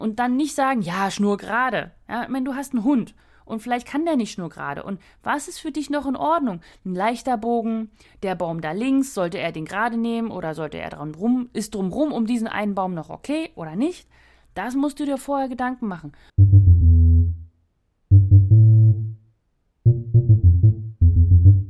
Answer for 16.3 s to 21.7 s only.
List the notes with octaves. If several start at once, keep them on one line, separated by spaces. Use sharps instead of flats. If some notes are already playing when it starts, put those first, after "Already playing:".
G2
G2
F2
E2
G2
G2
A2
A#2
A#2
A2
F2
A2
E2
E2
F2
G2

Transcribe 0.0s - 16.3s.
Und dann nicht sagen, ja, Schnur gerade. Ja, ich meine, du hast einen Hund und vielleicht kann der nicht Schnur gerade. Und was ist für dich noch in Ordnung? Ein leichter Bogen, der Baum da links, sollte er den gerade nehmen oder sollte er dran rum, ist drumrum um diesen einen Baum noch okay oder nicht? Das musst du dir vorher Gedanken machen.